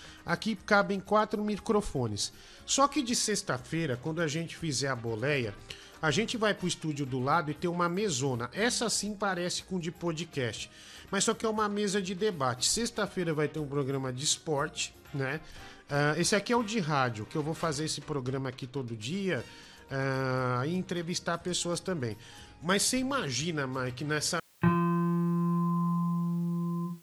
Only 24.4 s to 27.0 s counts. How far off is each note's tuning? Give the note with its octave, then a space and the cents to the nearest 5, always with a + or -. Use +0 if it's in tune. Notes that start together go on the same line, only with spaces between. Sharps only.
F3 -30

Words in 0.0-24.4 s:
Aqui cabem quatro microfones. Só que de sexta-feira, quando a gente fizer a boleia, a gente vai pro estúdio do lado e ter uma mesona. Essa sim parece com de podcast, mas só que é uma mesa de debate. Sexta-feira vai ter um programa de esporte, né? Uh, esse aqui é o de rádio, que eu vou fazer esse programa aqui todo dia uh, e entrevistar pessoas também. Mas você imagina, Mike, nessa